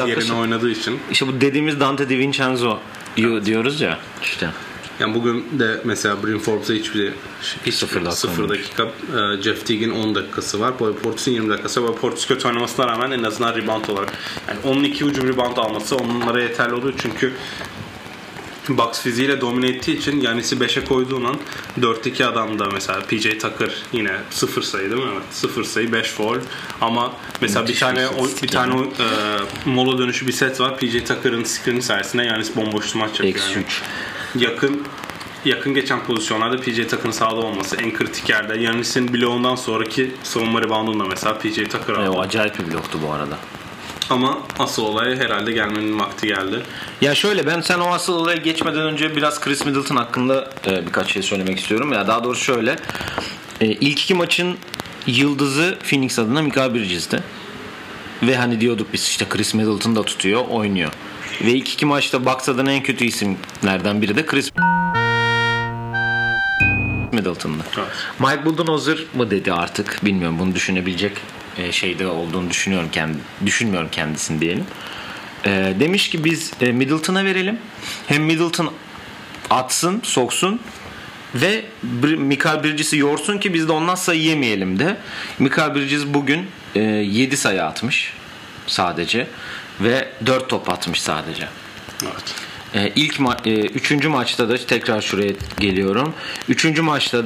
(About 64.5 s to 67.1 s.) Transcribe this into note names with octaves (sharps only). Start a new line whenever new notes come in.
F3 A#5 F#6
A#2 A#4
G5
B1 G2 B2 D#7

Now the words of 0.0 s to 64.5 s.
dakika yerine oynadığı için. İşte bu dediğimiz Dante DiVincenzo diyor, diyoruz ya işte. Yani bugün de mesela Brim Forbes'a hiçbir hiç Sıfır dakika sıfır dakika. Ee, Jeff Teague'in 10 dakikası var. Boy Portis'in 20 dakikası var. Portis kötü oynamasına rağmen en azından rebound olarak. Yani onun iki hücum rebound alması onlara yeterli oluyor çünkü Bucks fiziğiyle domine ettiği için Yanis'i 5'e koyduğun an 4-2 adam da mesela PJ Tucker yine 0 sayı değil mi? Evet. 0 sayı 5 foul ama mesela Müthiş bir tane bir o, bir tane yani. e, mola dönüşü bir set var. PJ Tucker'ın screen sayesinde Yanis bomboş maç yapıyor. Yani. 3. yakın yakın geçen pozisyonlarda PJ Tucker'ın sahada olması en kritik yerde. Yanis'in bloğundan sonraki savunma reboundunda mesela PJ Tucker E, aldı. o acayip bir bloktu bu arada. Ama asıl olaya herhalde gelmenin vakti geldi. Ya şöyle ben sen o asıl olaya geçmeden önce biraz Chris Middleton hakkında e, birkaç şey söylemek istiyorum. Ya daha doğrusu şöyle. E, ilk iki maçın yıldızı Phoenix adına Mikael Bridges'ti. Ve hani diyorduk biz işte Chris Middleton da tutuyor, oynuyor. Ve ilk iki maçta Bucks adına en kötü isimlerden biri de Chris